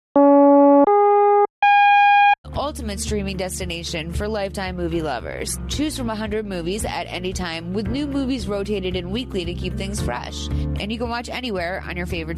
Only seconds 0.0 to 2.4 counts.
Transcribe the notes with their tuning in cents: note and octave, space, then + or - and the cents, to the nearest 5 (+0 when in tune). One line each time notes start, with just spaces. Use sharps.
C#4 +35
G#4 -25
G#5 -35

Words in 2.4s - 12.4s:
ultimate streaming destination for Lifetime movie lovers. Choose from 100 movies at any time with new movies rotated in weekly to keep things fresh. And you can watch anywhere on your favorite